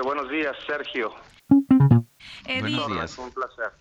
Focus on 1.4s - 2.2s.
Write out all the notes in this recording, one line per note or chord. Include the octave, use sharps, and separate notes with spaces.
C#4
C4
C#3
A#2